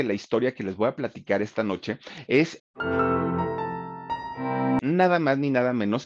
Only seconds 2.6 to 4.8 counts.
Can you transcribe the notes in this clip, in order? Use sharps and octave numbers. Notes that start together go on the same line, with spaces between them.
F2 C3 E3 A3 F6
E6
A#5
A5
A#5
C3 G3 C4 E4 A#4